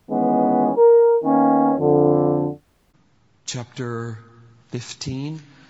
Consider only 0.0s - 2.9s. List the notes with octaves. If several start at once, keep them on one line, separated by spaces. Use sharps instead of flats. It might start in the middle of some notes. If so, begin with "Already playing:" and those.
D#3 E3 G#3 B3 C#4
A#4
D#3 A#3 B3 C#4
F2 D3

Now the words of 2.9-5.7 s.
Chapter 15